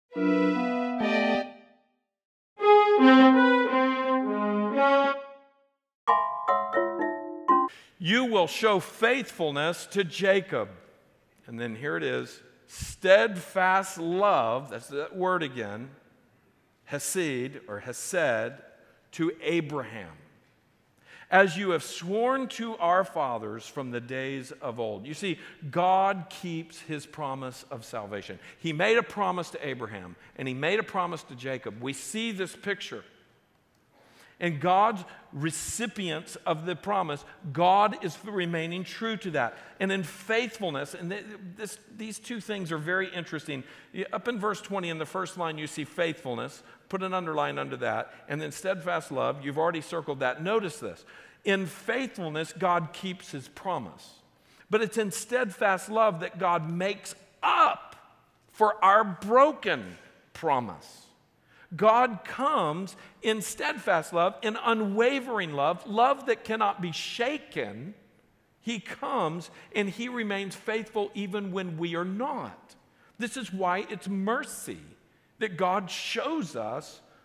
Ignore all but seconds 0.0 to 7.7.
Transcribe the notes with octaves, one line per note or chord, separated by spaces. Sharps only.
F#3 D4 F4 A#4 B4 E5
B3 F5
A3 G4 D5 D#5
G#4
C4
B4
C4
G#3
C#4
E5 F5 G#5 B5 C6 D6
C#5 E5 F#5 C6 D#6 E6
F4 C#5 E5 E6
D#4 E5
C#4 D4 F4 C6